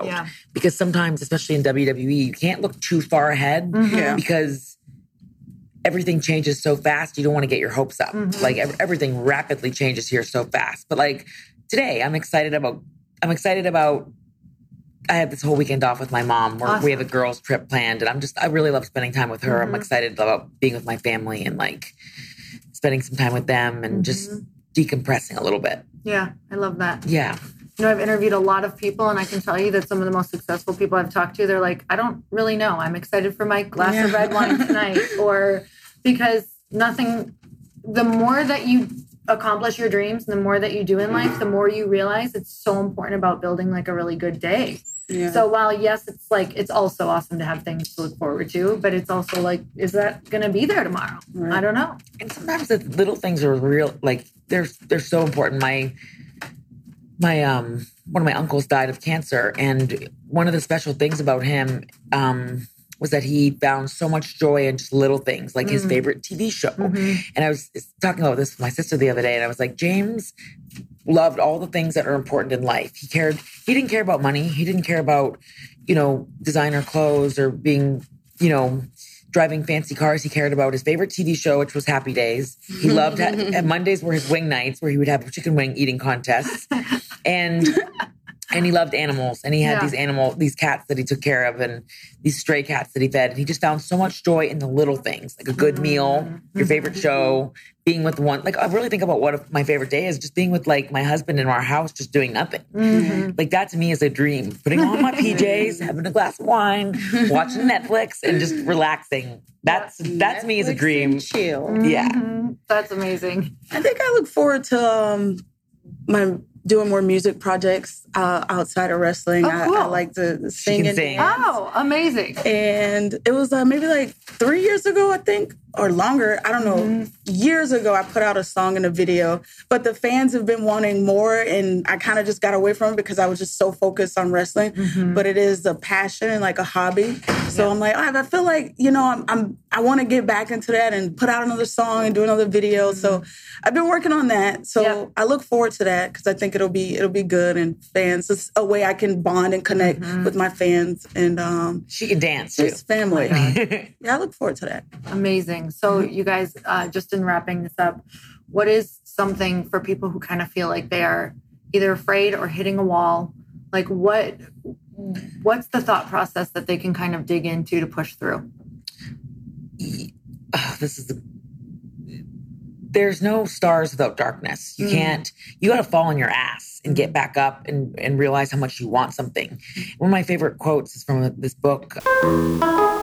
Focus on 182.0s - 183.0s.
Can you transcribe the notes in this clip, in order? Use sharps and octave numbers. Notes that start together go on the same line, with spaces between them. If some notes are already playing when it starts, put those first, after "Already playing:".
C5
E2
E4
G#4